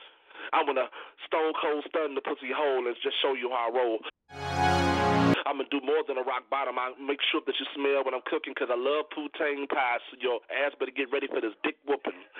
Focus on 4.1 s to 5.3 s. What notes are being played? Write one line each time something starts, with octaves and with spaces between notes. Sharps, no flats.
F2 C#3 F3 F#5 G#5
A#2 F3 G#3 C#4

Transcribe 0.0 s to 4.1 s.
I'm gonna stone cold stun the pussy hole and just show you how I roll.